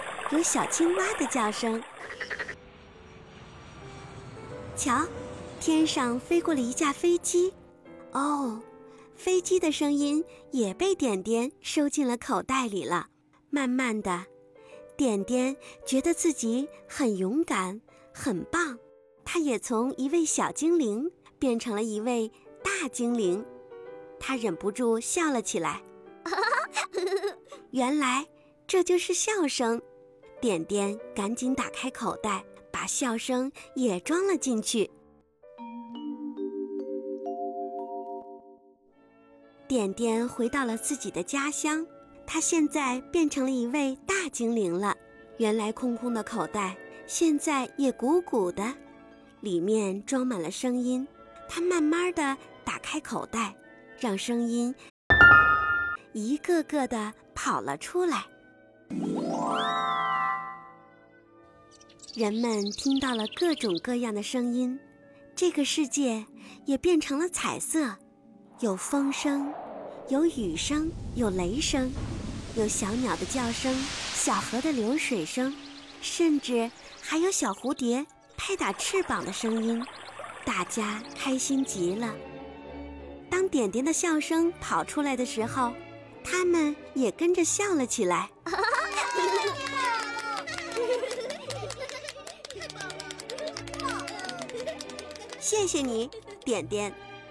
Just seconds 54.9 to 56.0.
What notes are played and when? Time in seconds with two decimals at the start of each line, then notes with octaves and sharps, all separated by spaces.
55.10 A6
55.21 F6
55.31 D#6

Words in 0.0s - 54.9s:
有小青蛙的叫声。瞧，天上飞过了一架飞机，哦。飞机的声音也被点点收进了口袋里了。慢慢的，点点觉得自己很勇敢，很棒。他也从一位小精灵变成了一位大精灵，他忍不住笑了起来。原来这就是笑声。点点赶紧打开口袋，把笑声也装了进去。点点回到了自己的家乡，他现在变成了一位大精灵了。原来空空的口袋，现在也鼓鼓的，里面装满了声音。他慢慢的打开口袋，让声音